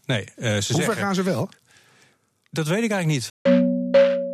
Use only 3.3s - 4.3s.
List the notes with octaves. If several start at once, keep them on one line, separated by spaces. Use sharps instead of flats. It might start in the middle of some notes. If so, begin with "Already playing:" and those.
F#3 B3 C#5
C#5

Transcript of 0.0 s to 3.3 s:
Nee, ze Hoe ver zeggen, gaan ze wel? Dat weet ik eigenlijk niet.